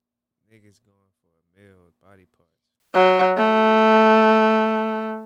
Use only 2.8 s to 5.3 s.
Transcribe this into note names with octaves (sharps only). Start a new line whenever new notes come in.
F#3
A3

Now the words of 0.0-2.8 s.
niggas going for a meal with body parts.